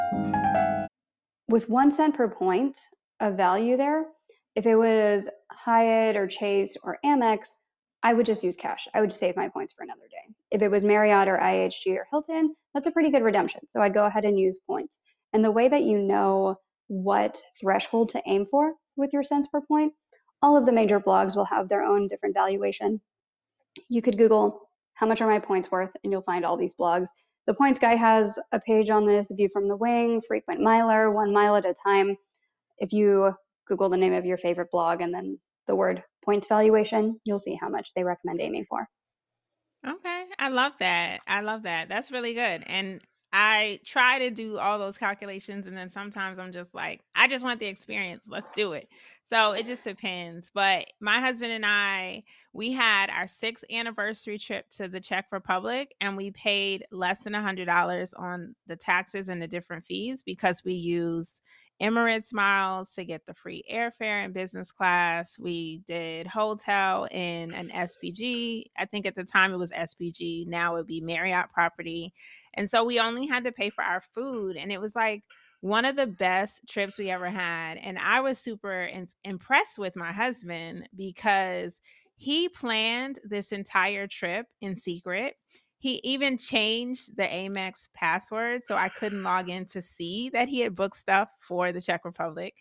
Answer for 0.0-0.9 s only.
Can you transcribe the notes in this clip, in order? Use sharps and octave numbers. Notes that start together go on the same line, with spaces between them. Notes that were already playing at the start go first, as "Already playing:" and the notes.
Already playing: F5 G5
G2 D#3 G#3 C4 D#4
G#5
G5
E5 F#5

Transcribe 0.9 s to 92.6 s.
with one cent per point of value there, if it was Hyatt or Chase or Amex, I would just use cash. I would save my points for another day. If it was Marriott or IHG or Hilton, that's a pretty good redemption. So I'd go ahead and use points. And the way that you know what threshold to aim for with your cents per point, all of the major blogs will have their own different valuation. You could Google how much are my points worth, and you'll find all these blogs. The Points Guy has a page on this, View from the Wing, Frequent Miler, One Mile at a Time. If you Google the name of your favorite blog and then the word points valuation, you'll see how much they recommend aiming for. Okay. I love that. I love that. That's really good. And I try to do all those calculations and then sometimes I'm just like, I just want the experience. Let's do it. So it just depends. But my husband and I, we had our sixth anniversary trip to the Czech Republic and we paid less than a hundred dollars on the taxes and the different fees because we use Emirates miles to get the free airfare in business class. We did hotel in an SPG. I think at the time it was SPG. Now it would be Marriott property. And so we only had to pay for our food. And it was like one of the best trips we ever had. And I was super in- impressed with my husband because he planned this entire trip in secret he even changed the Amex password so I couldn't log in to see that he had booked stuff for the Czech Republic.